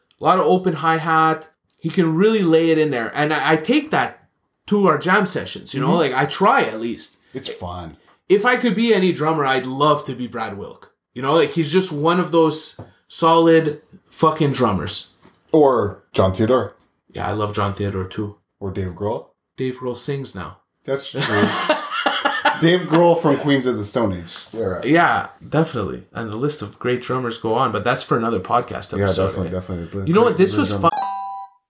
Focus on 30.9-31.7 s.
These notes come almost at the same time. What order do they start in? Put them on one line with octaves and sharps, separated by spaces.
G#5 G5 B5